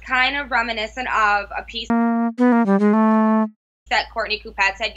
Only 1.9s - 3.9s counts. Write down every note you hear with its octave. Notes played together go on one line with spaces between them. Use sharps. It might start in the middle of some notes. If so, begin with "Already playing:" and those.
Already playing: A#3
B3
A#3
G3
G#3
A3